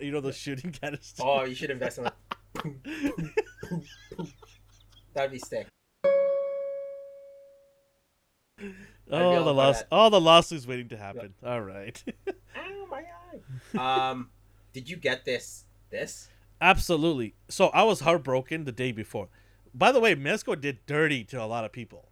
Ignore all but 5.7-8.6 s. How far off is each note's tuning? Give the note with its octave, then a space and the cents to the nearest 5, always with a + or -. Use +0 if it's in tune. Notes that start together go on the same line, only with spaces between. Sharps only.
C#5 +5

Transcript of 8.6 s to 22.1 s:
I'd oh, all the for loss. that. Oh, the lawsuit's waiting to happen. All right. Ow, my eye. Um, did you get this? This? Absolutely. So I was heartbroken the day before. By the way, Mezco did dirty to a lot of people.